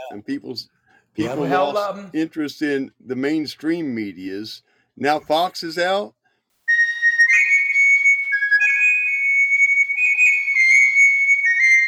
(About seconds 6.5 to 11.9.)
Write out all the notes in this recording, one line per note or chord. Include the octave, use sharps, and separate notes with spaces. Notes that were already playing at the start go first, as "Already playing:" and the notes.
A#6
C7
D#7
C#7
C#7
C#7
G#6
G#6
D#7
C#7
D#7
C#7
D#7
C#7
D#7
C#7
C7
C#7
A#6
C7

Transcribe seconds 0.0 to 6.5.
And people's Yeah, people Well, lost interest in the mainstream medias. Now Fox is out.